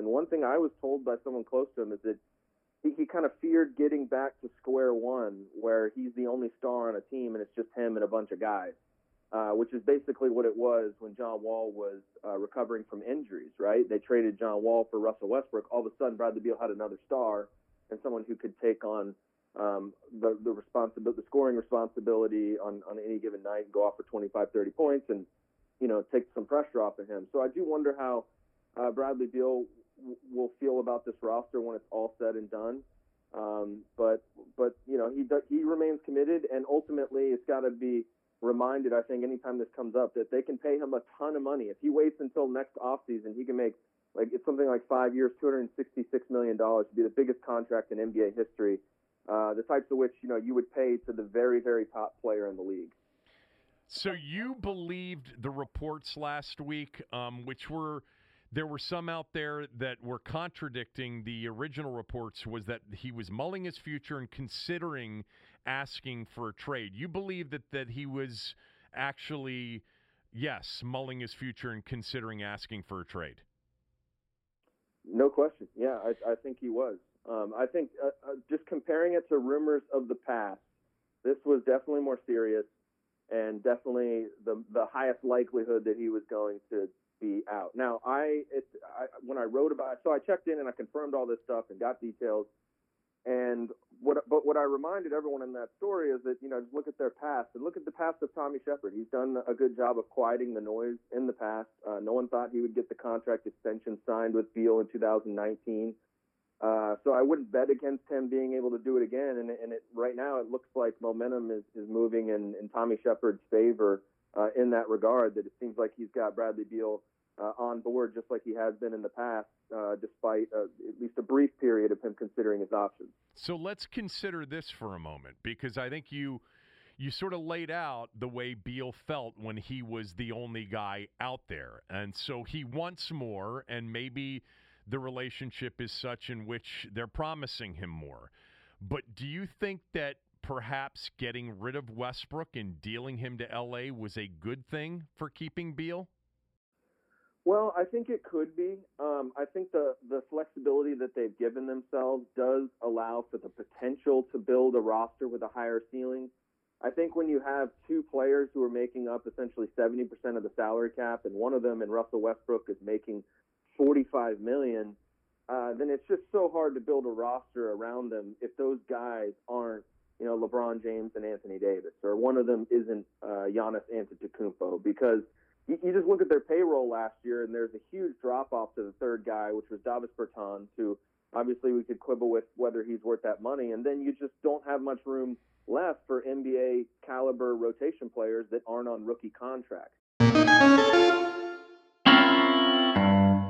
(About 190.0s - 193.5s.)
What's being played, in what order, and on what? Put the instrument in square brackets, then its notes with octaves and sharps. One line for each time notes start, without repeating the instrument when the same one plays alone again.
[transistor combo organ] A#2
D#4
G#5
C#4
A4
F4
[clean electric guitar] C4 C#4 E4 F4 A#4
G2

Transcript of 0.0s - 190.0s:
And one thing I was told by someone close to him is that he, he kind of feared getting back to square one, where he's the only star on a team and it's just him and a bunch of guys. Uh, which is basically what it was when John Wall was uh, recovering from injuries, right? They traded John Wall for Russell Westbrook. All of a sudden, Bradley Beal had another star and someone who could take on um, the the the scoring responsibility on on any given night, and go off for 25, 30 points, and you know take some pressure off of him. So I do wonder how uh, Bradley Beal w- will feel about this roster when it's all said and done. Um, but but you know he he remains committed, and ultimately it's got to be reminded. I think anytime this comes up that they can pay him a ton of money if he waits until next offseason, he can make like it's something like five years, two hundred and sixty-six million dollars to be the biggest contract in NBA history. Uh, the types of which you know you would pay to the very very top player in the league. So you believed the reports last week, um, which were there were some out there that were contradicting the original reports. Was that he was mulling his future and considering asking for a trade? You believe that that he was actually yes mulling his future and considering asking for a trade. No question. Yeah, I, I think he was. Um, I think uh, uh, just comparing it to rumors of the past, this was definitely more serious and definitely the the highest likelihood that he was going to be out. Now, I, it, I when I wrote about it, so I checked in and I confirmed all this stuff and got details. And what, but what I reminded everyone in that story is that you know just look at their past and look at the past of Tommy Sheppard. He's done a good job of quieting the noise in the past. Uh, no one thought he would get the contract extension signed with Beal in 2019. Uh, so I wouldn't bet against him being able to do it again. And, and it, right now, it looks like momentum is, is moving in, in Tommy Sheppard's favor uh, in that regard. That it seems like he's got Bradley Beal uh, on board just like he has been in the past, uh, despite uh, at least a brief period of him considering his options. So let's consider this for a moment because I think you you sort of laid out the way Beal felt when he was the only guy out there. And so he wants more and maybe the relationship is such in which they're promising him more. But do you think that perhaps getting rid of Westbrook and dealing him to LA was a good thing for keeping Beal? Well, I think it could be. Um, I think the the flexibility that they've given themselves does allow for the potential to build a roster with a higher ceiling. I think when you have two players who are making up essentially 70% of the salary cap, and one of them, in Russell Westbrook, is making 45 million, uh, then it's just so hard to build a roster around them if those guys aren't, you know, LeBron James and Anthony Davis, or one of them isn't uh, Giannis Antetokounmpo, because you, you just look at their payroll last year, and there's a huge drop off to the third guy, which was Davis Bertans, who obviously we could quibble with whether he's worth that money, and then you just don't have much room left for NBA caliber rotation players that aren't on rookie contracts.